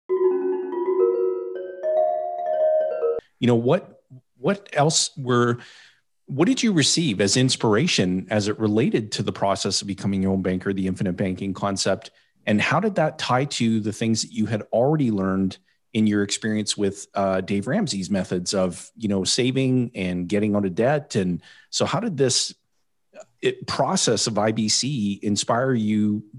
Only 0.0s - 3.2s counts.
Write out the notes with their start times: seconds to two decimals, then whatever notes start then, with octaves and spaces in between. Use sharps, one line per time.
0.09 F#4
0.17 F4
0.24 D#4
0.31 C#4
0.41 C#4
0.52 D#4
0.63 C#4
0.72 F4
0.86 F#4
1.00 A#4
1.14 B4
1.55 C#5
1.83 D#5
1.97 F5
2.38 F5
2.46 D#5
2.53 C#5
2.60 D#5
2.81 C#5
2.91 B4
3.02 A#4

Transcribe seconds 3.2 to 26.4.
you know, what what else were what did you receive as inspiration as it related to the process of becoming your own banker, the infinite banking concept? And how did that tie to the things that you had already learned in your experience with uh, Dave Ramsey's methods of, you know, saving and getting out of debt? And so, how did this uh, it, process of IBC inspire you